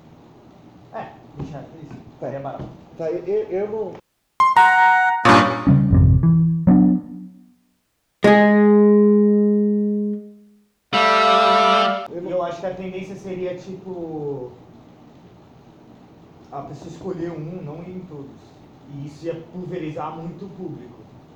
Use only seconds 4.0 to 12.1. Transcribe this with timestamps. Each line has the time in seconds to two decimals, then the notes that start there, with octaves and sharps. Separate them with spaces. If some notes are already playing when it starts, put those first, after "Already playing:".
4.40 C6
4.57 F#5 A#5
5.25 G2 A#2 A#3 C#4 D#6
5.67 C#3 G3 C#4
5.91 G#1 F2 C3
6.23 E3
6.67 F#3 B3 C#4 D4
8.24 G#3 G#4
10.93 G3 A3 D5 F5 E6